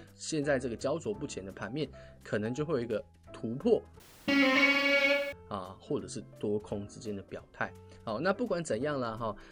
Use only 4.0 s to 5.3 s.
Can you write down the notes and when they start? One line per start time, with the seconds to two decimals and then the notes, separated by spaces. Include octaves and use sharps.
4.28 C#4
4.42 C4
4.56 C#4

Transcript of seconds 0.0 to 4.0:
现在这个焦灼不前的盘面，可能就会有一个突破。